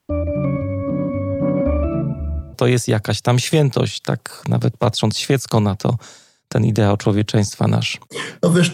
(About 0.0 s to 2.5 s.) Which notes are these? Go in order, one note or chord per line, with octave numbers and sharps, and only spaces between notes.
E2 D4 D5
D4 D5
C#3 F#3
C#4 C#5
G2
D3 F#3 B3 D4
G2
D3 F#3 B3 D4
D2 D4 D5
E4 E5
C#3 E3 A3
D2